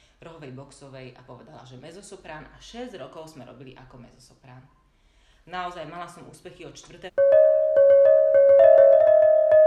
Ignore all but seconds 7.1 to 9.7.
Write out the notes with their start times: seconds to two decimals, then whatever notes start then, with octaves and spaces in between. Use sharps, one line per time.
7.18 C#5
7.32 D#5
7.76 C#5
7.90 C#5
8.05 D#5
8.34 C#5
8.49 C#5
8.59 E5
8.64 D#5
8.78 C#5 E5
8.93 D#5
9.00 E5
9.07 D#5
9.22 D#5
9.51 D#5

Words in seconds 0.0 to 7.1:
Rohovej Boxovej a povedala, že mezosoprán a 6 rokov sme robili ako mezosoprán. Naozaj mala som úspechy od 4.